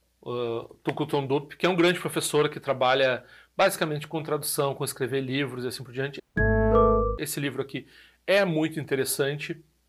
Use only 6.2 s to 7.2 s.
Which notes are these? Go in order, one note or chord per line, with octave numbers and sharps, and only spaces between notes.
G#1 A3 G#6
A#4 B4 D6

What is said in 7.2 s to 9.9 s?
Esse livro aqui é muito interessante.